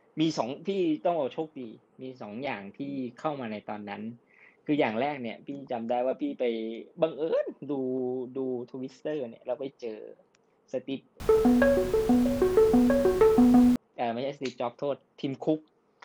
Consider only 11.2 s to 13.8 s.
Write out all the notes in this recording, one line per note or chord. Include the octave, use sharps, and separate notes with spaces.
A4
B3
C#5
F#4
A4
B3
C#5
F#4
A4
B3
C#5
F#4
A4
B3
B3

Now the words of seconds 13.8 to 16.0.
เอ่อไม่ใช่ Steve Jobs โทษที Tim Cook